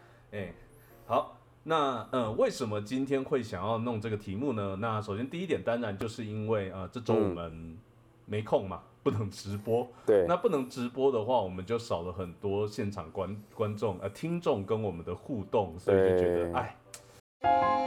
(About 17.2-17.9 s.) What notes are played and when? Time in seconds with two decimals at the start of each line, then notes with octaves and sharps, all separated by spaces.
17.44 C4 F5 G#5
17.62 G#5 C6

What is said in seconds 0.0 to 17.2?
哎、好，那呃，为什么今天会想要弄这个题目呢？那首先第一点，当然就是因为呃，这周我们没空嘛， 不能直播。对。那不能直播的话，我们就少了很多现场观观众呃听众跟我们的互动，所以就觉得哎，